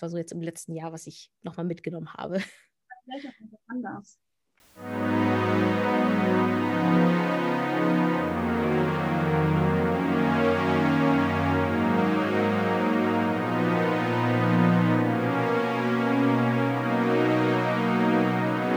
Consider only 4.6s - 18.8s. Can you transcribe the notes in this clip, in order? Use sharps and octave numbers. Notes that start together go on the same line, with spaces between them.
G#2 F#3 B3 D#4
C#3 F3 B3 D#4
F2 D#3 F#3 A#3
F#2 D#3 A#3 C#4
G#2 F#3 A#3 D#4
A#2 F3 B3 D#4
B2 A#3 C#4
B2 F#3 A#3 D#4
C#3 F#3 B3 D#4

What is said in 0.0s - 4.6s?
war so jetzt im letzten Jahr, was ich nochmal mitgenommen habe. Vielleicht auch anders.